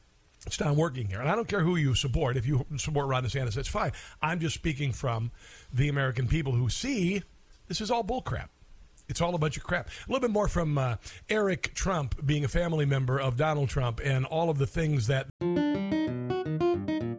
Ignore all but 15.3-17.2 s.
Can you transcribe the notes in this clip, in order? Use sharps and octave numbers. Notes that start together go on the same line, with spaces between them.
F3
D4
G3
D#4
B2
F#4
D#3
F4
G2
D#4
A#2